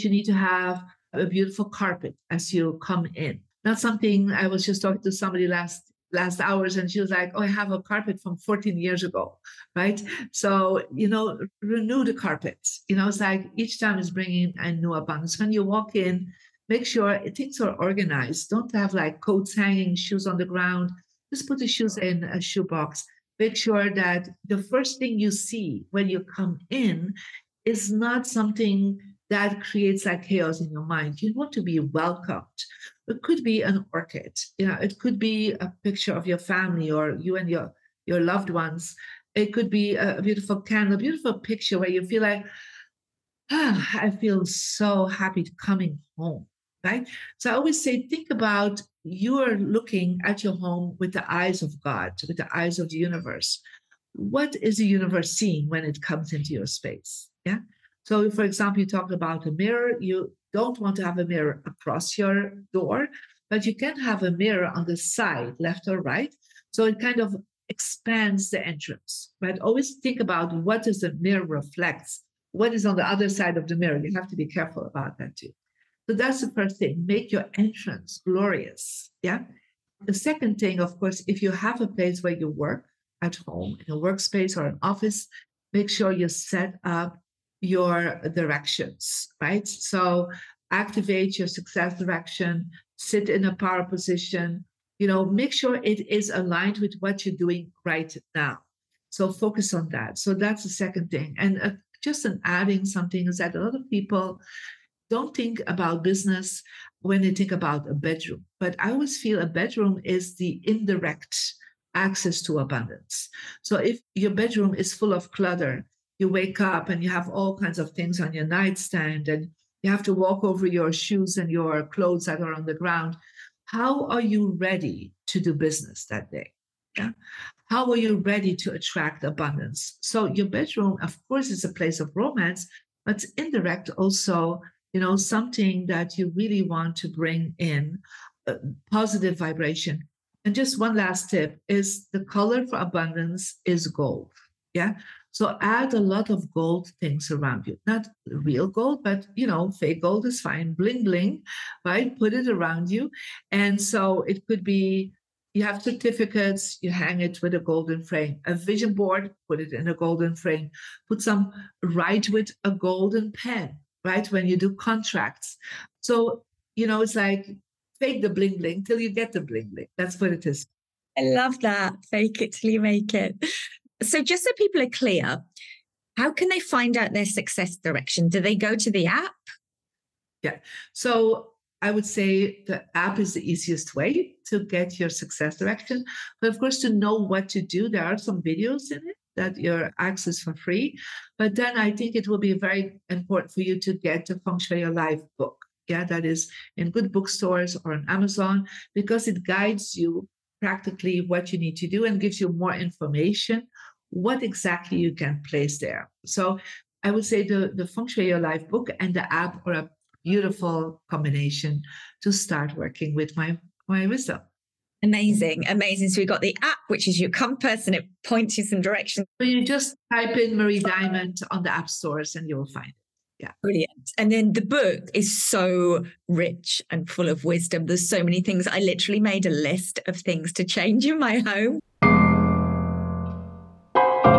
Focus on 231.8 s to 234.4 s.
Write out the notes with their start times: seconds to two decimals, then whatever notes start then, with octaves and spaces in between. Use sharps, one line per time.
232.02 F1 G#3 B3 D6 C7
233.95 C5 F#5 G#5 B5
234.24 F1 A2 C#3 C5 F5 D6